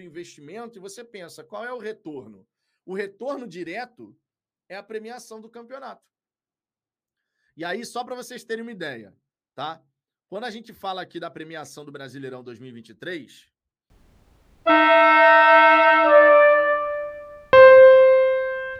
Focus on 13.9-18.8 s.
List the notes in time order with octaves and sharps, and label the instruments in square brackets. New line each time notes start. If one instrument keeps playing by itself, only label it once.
[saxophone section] D#4 E5
[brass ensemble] D5
[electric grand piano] C5